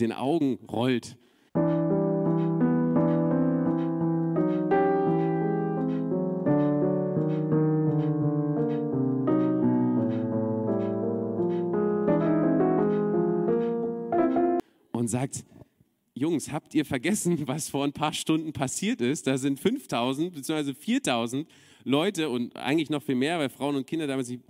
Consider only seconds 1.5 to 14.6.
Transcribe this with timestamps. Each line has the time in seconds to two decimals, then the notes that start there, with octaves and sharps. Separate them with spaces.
1.55 E3 D4
1.90 G3
2.26 E3
2.61 B3
2.96 E3 D4
3.31 C4
3.66 E3
4.01 E3
4.36 F#3 D#4
4.71 C#4 G4
5.06 E3
5.41 G#3
5.77 C4
6.11 F#3
6.46 D3 D4
6.82 F#3
7.16 D#3
7.52 D#3
7.87 D3
8.21 D3
8.56 A#3
8.92 C3
9.27 F#3 D#4
9.62 B2
9.97 A2
10.32 A2
10.67 G3 E4
11.03 A#3
11.38 F3
11.73 G#3
12.08 E3 D4
12.21 E4
12.26 D#4
12.43 C4 E4
12.60 F#4
12.78 G#3
13.13 F3
13.48 A#3
13.83 A#3
14.12 F4
14.18 C4 E4
14.36 F4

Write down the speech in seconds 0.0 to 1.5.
den Augen rollt